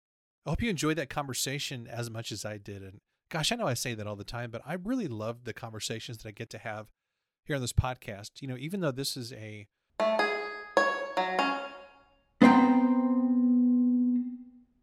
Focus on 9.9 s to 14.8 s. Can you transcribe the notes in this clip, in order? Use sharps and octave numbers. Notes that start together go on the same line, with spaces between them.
A3
G#4
C#5
F#3
C#4
B3 C4 C5 G5 A#5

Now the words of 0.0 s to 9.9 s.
I hope you enjoyed that conversation as much as i did and gosh, I know I say that all the time, but I really love the conversations that I get to have here on this podcast. You know, even though this is a